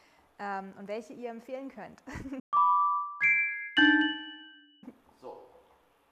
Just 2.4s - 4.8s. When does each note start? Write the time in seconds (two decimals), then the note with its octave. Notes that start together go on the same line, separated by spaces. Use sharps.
2.53 B5 D6
3.21 G#6 C7 D7
3.77 D4 D#4 G6 A6 F#7
4.01 F#7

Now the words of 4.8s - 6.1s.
So.